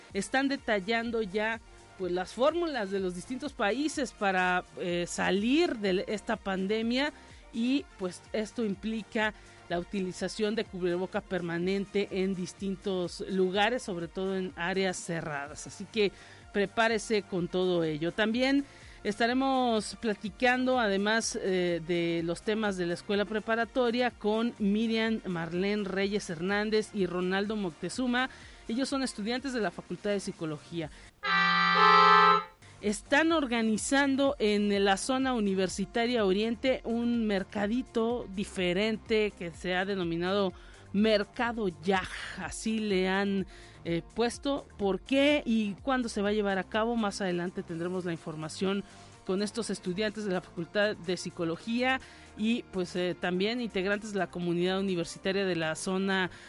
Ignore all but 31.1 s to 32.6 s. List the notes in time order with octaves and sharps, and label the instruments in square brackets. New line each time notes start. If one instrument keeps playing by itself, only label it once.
[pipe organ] F3 E6 [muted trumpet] G4
[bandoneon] G#4 A4 C5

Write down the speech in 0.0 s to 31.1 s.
están detallando ya pues las fórmulas de los distintos países para eh, salir de esta pandemia y pues esto implica la utilización de cubreboca permanente en distintos lugares, sobre todo en áreas cerradas. Así que prepárese con todo ello. También Estaremos platicando además eh, de los temas de la escuela preparatoria con Miriam Marlene Reyes Hernández y Ronaldo Moctezuma. Ellos son estudiantes de la Facultad de Psicología.